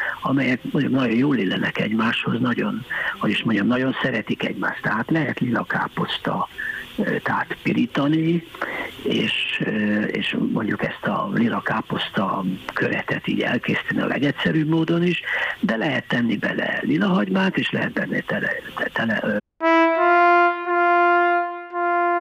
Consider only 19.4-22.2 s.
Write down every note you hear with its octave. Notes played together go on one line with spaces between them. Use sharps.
E4
F4
F4
F4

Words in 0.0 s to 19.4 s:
amelyek nagyon jól illenek egymáshoz, nagyon hogy is mondjam, nagyon szeretik egymást. Tehát lehet lila káposzta tehát pirítani, és, és mondjuk ezt a lila káposzta köretet így elkészíteni a legegyszerűbb módon is, de lehet tenni bele lila hagymát, és lehet benne tele, tele,